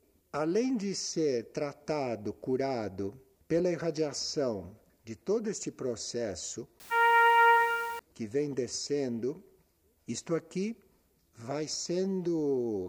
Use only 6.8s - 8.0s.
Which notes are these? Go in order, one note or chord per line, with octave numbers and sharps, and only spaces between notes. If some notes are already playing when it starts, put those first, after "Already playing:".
A#4